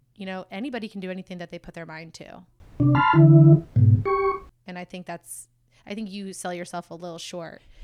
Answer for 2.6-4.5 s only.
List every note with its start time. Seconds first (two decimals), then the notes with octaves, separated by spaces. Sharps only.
2.80 C3 D4
2.95 A5 B5 C6 F6
3.13 D3 E3 E4
3.76 G#2 B2
4.05 G4 C#6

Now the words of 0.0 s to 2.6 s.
you know anybody can do anything that they put their mind to.